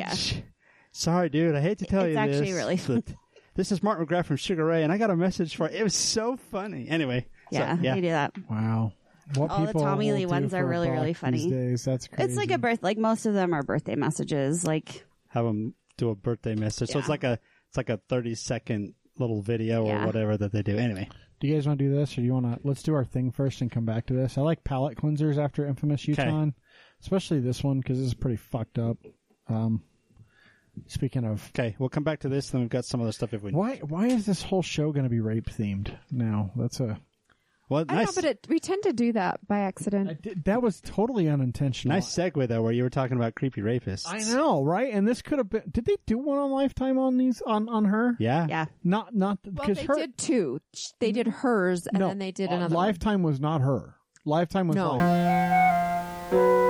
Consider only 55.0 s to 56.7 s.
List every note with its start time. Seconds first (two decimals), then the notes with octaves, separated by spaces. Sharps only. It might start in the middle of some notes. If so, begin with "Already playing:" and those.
Already playing: F3
55.08 F5
55.25 F5
55.29 F#5
55.49 F#5
55.70 F5
56.31 F#3 B4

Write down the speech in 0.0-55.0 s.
yeah. Sorry, dude. I hate to tell It's you this. actually really but This is Martin McGrath from Sugar Ray, and I got a message for it. It was so funny. Anyway. so, Yeah, yeah. they do that. Wow. What All the Tommy Lee ones are a really, buck really these funny. days. That's crazy. It's like a birth. Like most of them are birthday messages. Like Have them do a birthday message. So it's like a, it's like a 30 second little video or whatever that they do. Anyway. Do you guys want to do this, or do you want to? Let's do our thing first and come back to this. I like palette cleansers after Infamous Utah, especially this one because this is pretty fucked up. Um, speaking of, Okay. We'll come back to this. Then we've got some other stuff if we, why why is this whole show going to be rape themed now? That's a well, I nice, know, but it, we tend to do that by I accident. did, that was totally unintentional. nice segue though, where you were talking about creepy rapists. I know, right? And this could have been. Did they do one on Lifetime on these on on her? Yeah. yeah, Not not Well, because they her did two. They did hers, and no, then they did uh, another. one. Lifetime was not her. Lifetime was No.